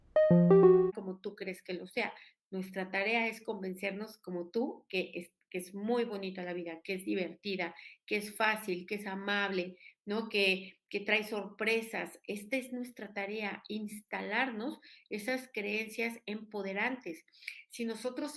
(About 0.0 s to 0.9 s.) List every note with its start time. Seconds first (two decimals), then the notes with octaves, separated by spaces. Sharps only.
0.16 D#5
0.31 F3
0.51 G4
0.63 F#4